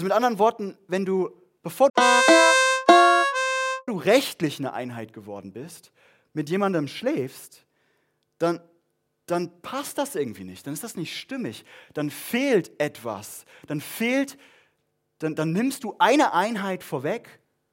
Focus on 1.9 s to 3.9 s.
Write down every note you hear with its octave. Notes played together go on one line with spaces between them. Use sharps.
B3 C5
E4
F4 C#5
C5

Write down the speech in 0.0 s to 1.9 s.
mit anderen Worten, wenn du, bevor